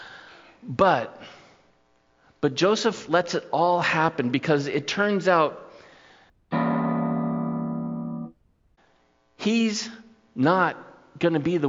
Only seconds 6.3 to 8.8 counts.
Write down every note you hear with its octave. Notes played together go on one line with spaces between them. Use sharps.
E3 G3 A#3 B3 C#4 E4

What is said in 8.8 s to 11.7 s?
he's not going to be the